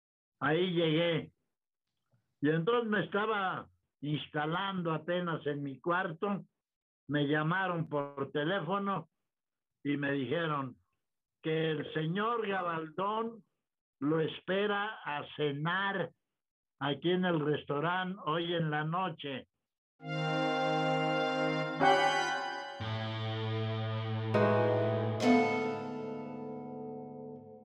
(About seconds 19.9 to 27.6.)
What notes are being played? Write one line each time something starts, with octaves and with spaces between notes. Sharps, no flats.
D#3 C4 F5
C#4 F4 G4 F#5 B5 G6
A2
E3 G#3 D#4 F#4
D2 G#2 B3 A4 F5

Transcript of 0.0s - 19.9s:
Ahí llegué. Y entonces me estaba instalando apenas en mi cuarto. Me llamaron por teléfono y me dijeron que el señor Gabaldón lo espera a cenar aquí en el restaurante hoy en la noche.